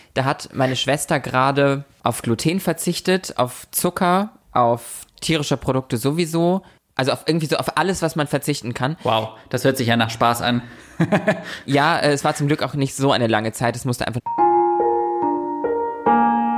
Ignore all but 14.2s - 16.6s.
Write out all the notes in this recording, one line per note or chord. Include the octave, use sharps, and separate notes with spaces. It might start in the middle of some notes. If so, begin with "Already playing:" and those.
A#5
F4 G#5
A#4
D4 A#5
A#4
A#3 G#5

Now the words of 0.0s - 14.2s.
da hat meine Schwester gerade auf Gluten verzichtet, auf Zucker, auf tierische Produkte sowieso, also auf irgendwie so auf alles, was man verzichten kann. Wow, das hört sich ja nach Spaß an. Ja, äh, es war zum Glück auch nicht so eine lange Zeit, es musste einfach